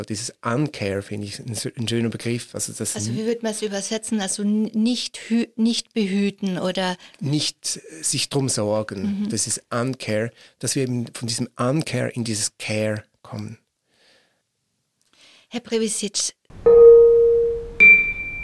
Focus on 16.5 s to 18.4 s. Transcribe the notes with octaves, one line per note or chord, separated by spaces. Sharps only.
A#4
D7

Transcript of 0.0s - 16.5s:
dieses Uncare, finde ich, ein, ein, schöner Begriff. Also, das also wie würde man es übersetzen? Also nicht, nicht behüten oder? Nicht äh, sich drum sorgen. Mhm. Das ist Uncare, dass wir eben von diesem Uncare in dieses Care kommen. Herr Previsic,